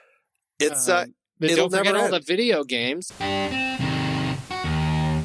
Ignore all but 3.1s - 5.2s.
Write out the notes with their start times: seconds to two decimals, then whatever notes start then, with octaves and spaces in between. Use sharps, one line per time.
3.21 D4 G4
3.51 C4
3.80 C3 D#3
4.51 F#4
4.64 D#2